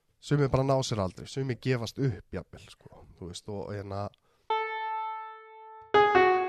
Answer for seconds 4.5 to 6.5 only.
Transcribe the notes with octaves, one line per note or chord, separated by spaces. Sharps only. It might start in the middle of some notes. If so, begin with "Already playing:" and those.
Already playing: A4
G#4
F#4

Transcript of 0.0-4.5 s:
sumi bara ná sér aldrei, sumi gefast upp jafnvel, sko, þú veist og, hérna,